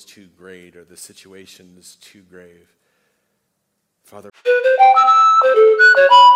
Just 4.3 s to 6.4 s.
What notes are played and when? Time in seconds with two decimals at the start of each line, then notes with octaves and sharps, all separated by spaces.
4.46 B4
4.63 C5
4.79 G5
4.95 E6
5.06 E6
5.43 C5
5.55 A4
5.79 F#6
5.96 C#5
6.10 B5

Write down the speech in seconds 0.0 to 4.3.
too great or the situation is too grave. Father,